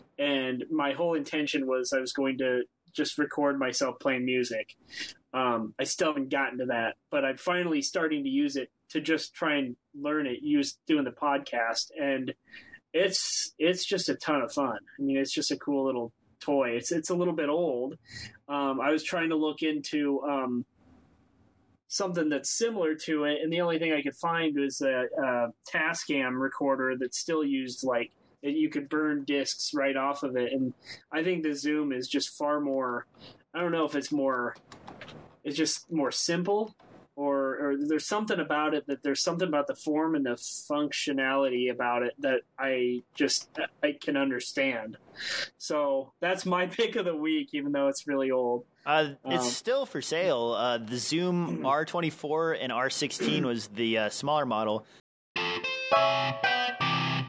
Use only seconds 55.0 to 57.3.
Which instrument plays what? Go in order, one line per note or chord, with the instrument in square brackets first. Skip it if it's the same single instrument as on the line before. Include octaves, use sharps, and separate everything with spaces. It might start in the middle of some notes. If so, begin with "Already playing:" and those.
[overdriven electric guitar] F4 A4
C5
[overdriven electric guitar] C3 G#5 [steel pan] C#5 E5
[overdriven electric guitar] B4 F#5 [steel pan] G5
[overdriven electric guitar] C3 E3 [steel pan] D6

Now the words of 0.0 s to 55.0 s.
and my whole intention was I was going to just record myself playing music. Um, I still haven't gotten to that, but I'm finally starting to use it to just try and learn it, use doing the podcast, and it's it's just a ton of fun. I mean, it's just a cool little toy. It's it's a little bit old. Um, I was trying to look into um, something that's similar to it, and the only thing I could find was a, a Tascam recorder that still used like you could burn discs right off of it. And I think the Zoom is just far more. I don't know if it's more. It's just more simple or, or there's something about it that there's something about the form and the functionality about it that I just I can understand. So that's my pick of the week, even though it's really old. Uh, it's um, still for sale. Uh, the Zoom R24 and R16 was the uh, smaller model.